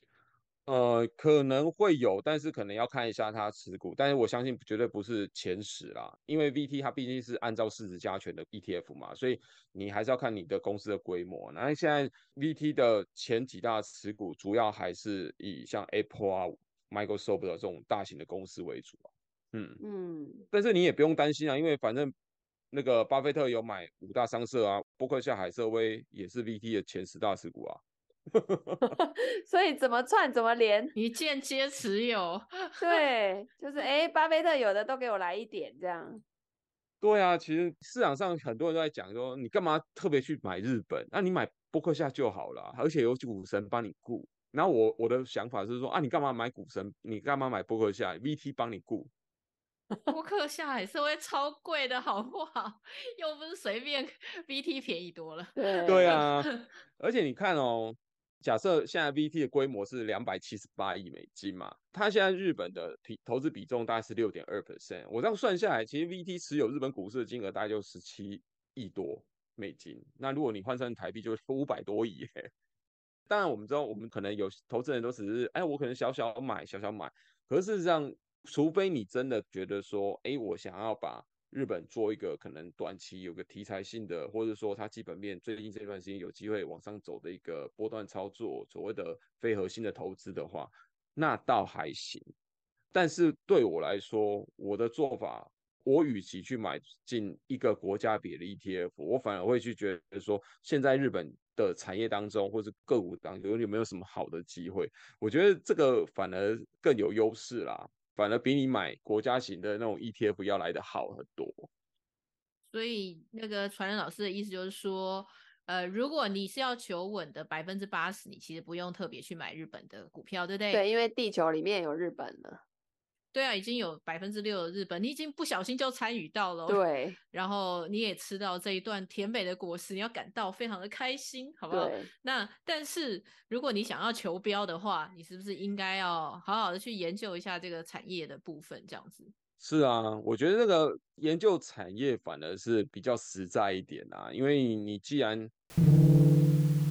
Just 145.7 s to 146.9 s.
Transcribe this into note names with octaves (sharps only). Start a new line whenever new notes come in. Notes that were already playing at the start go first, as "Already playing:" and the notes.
E3
D3